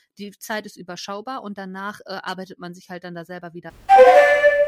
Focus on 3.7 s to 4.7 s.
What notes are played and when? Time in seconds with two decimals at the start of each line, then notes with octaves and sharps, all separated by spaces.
3.89 G5
3.97 C5
4.05 F#5
4.14 D5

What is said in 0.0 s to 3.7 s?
Die Zeit ist überschaubar und danach äh, arbeitet man sich halt dann da selber wieder